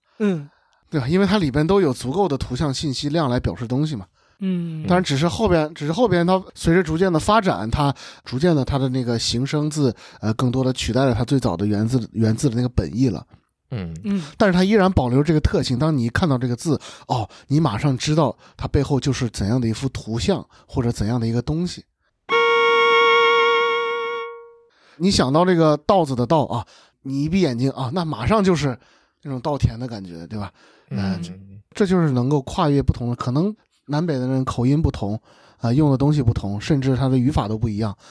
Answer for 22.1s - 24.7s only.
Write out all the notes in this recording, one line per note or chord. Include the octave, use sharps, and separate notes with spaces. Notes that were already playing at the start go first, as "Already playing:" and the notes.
A#4 C#6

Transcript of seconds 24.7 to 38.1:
你想到这个“稻”子的“稻”啊，你一闭眼睛啊，那马上就是那种稻田的感觉，对吧？嗯这就是能够跨越不同的，可能南北的人口音不同，啊、用的东西不同，甚至他的语法都不一样。